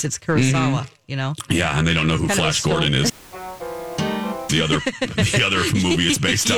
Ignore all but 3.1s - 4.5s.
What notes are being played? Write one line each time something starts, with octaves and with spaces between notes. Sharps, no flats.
F#3
E3 F3
D#3 G3 A3
E3 C4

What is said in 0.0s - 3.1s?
It's Kurosawa, Mhm. you know? Yeah, and they don't know who Kind Flash Gordon is.